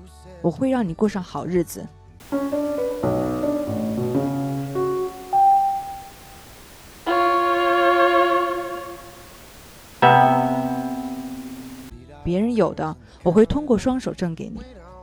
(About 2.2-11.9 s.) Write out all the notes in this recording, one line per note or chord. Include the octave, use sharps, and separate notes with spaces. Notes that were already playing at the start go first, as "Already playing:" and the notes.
C#4
D4
B4
B1
D4
A1
B2
C#3
F#4
G5
F4 C#5
C3 B3 E5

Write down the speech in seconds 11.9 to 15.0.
别人有的我会通过双手挣给你，